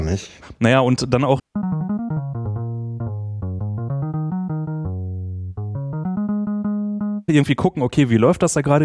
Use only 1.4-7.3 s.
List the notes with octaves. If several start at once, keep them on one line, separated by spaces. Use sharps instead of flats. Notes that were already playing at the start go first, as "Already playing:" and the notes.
G#3
F#3
D#3
F#3
G#3
A#3
D#3
C#3
A#2
G#2
A#2
A#2
G#2
F#2
G#2
A#2
C#3
D#3
D#3
F#3
D#3
D#3
F#2
G#2
C#3
D#3
F#3
G#3
G#3
G#3
G#3
G#3